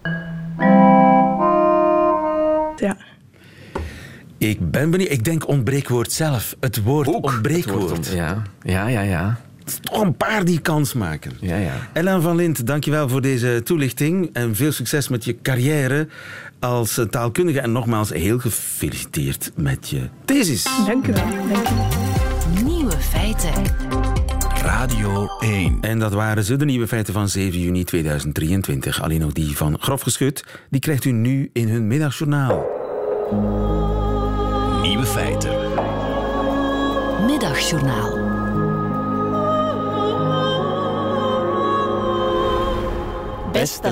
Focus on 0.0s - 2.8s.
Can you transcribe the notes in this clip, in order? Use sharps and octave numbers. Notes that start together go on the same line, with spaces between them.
E3
E3 F3 G3 C4 E4
D#4 F4
D#4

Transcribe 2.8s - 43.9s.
ja. Ik ben benieuwd. Ik denk ontbreekwoord zelf. Het woord Ook, ontbreekwoord. het woord Ja, ja, ja. ja. Toch een paar die kans maken. ja, ja. Ellen van Lint, dankjewel voor deze toelichting en veel succes met je carrière als taalkundige. En nogmaals, heel gefeliciteerd met je thesis. Dank u wel. Dank u wel. Nieuwe feiten. Radio 1. En dat waren ze, de nieuwe feiten van 7 juni 2023. Alleen nog die van Grof Geschut, die krijgt u nu in hun middagjournaal. Nieuwe feiten. Middagjournaal. Beste